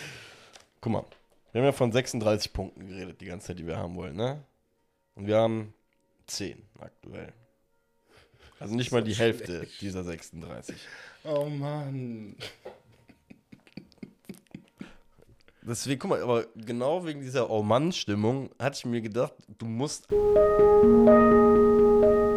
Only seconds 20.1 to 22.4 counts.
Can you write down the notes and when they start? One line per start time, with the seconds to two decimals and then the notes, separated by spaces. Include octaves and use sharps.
20.12 G#4
20.36 D#5
20.59 G#4
20.83 A#3
21.07 D#5
21.31 G#4
21.56 G#4
21.79 G#4
22.03 D#5